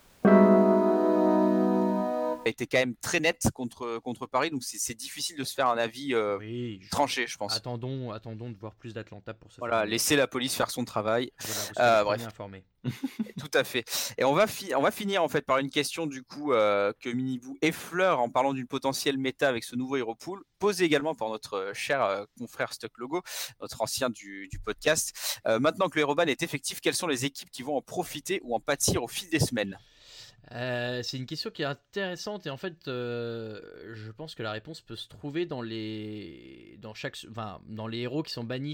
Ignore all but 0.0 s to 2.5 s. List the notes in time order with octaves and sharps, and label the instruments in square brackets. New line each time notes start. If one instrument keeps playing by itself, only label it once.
[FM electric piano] G3 [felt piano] G#3 [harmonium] B3 D#4 [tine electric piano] F#4 E5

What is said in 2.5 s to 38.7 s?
a été quand même très net contre contre Paris, donc c'est difficile de se faire un avis euh, oui, je- tranché, je pense. attendons, attendons de voir plus d'Atlanta pour ça. Voilà, laisser la police faire son travail. Voilà, vous Euh, bref. informés. Tout à fait. Et on va, on va finir en fait par une question du coup euh, que Miniboo effleure en parlant d'une potentielle méta avec ce nouveau Hero Pool, posée également par notre euh, cher euh, confrère Stuck Logo, notre ancien du, du podcast. Maintenant que le est effectif, quelles sont les équipes qui vont en profiter ou en pâtir au fil des semaines? Euh, c'est une question qui est intéressante et en fait, euh, je pense que la réponse peut se trouver dans les, dans chaque, enfin, dans les héros qui sont bannis